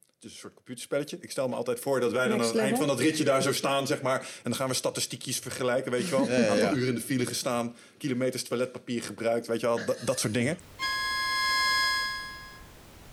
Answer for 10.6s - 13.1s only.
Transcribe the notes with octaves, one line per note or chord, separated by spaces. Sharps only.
C6 G#6